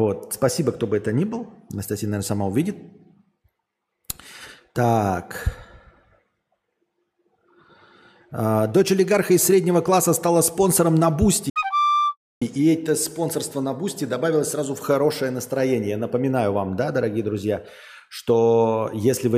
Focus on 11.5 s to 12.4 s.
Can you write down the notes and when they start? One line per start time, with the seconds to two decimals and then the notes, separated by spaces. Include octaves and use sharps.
11.56 D#6
11.64 G5
11.71 D6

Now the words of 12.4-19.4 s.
и это спонсорство на Бусти добавилось сразу в хорошее настроение. Напоминаю вам, да, дорогие друзья, что если вы